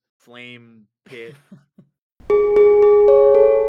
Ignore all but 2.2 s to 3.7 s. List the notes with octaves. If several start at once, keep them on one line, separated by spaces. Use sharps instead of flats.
G#4
G#4
G#4
C#5
A4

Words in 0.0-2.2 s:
flame pit